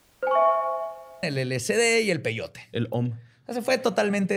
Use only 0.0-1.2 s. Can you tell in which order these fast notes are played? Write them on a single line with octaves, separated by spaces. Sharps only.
C5 G#5 C#6 E5